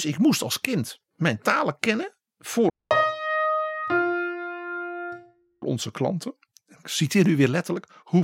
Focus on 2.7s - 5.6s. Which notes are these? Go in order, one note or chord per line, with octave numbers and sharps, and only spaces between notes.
D#5
F4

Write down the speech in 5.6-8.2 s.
onze klanten. Ik citeer u weer letterlijk. Hoe